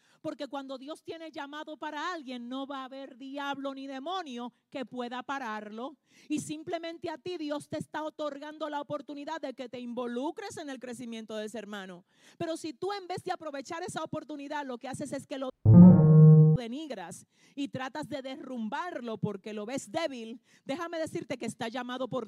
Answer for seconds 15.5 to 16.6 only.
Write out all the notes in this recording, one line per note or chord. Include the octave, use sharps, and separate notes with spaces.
A2
F3
F#3
D#3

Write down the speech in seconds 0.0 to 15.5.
Porque cuando Dios tiene llamado para alguien, no va a haber diablo ni demonio que pueda pararlo. Y simplemente a ti Dios te está otorgando la oportunidad de que te involucres en el crecimiento de ese hermano. Pero si tú en vez de aprovechar esa oportunidad, lo que haces es que lo